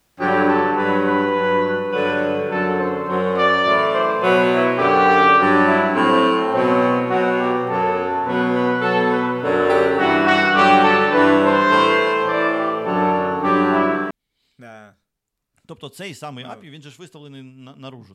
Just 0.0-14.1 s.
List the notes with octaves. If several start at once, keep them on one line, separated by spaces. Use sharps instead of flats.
G2 D3 F#3 G4
A4
G2 B4
F#3
B4
G2 F#3
G2 D3 F#3 B4
F#2 D3 F#3 A4
C5
F#2 F#3
D5
A2 E3
C5
B2 F#3 B4
E4
F#2 D3 F#3 G4
G2 F#3
E4
A2 F#3 C4
B2 F#3 C4
B2 F#3 F#4
G4
F#2 F#3 A4
B2 F#3 B4
B4
B2 F#3 A4
B4
F#2 D3 F#3
G4
G2 E3 F#4
F#4
G2 D3 F#3 G4
A4
G2 E3 B4
C5
A2 E3
A2 E3 D5
G4
F#2 D3 F#3 A4
G2 D3 F#3 G4
E4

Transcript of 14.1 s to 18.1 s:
Да. Тобто цей самий API, він же ж виставлений на, наружу.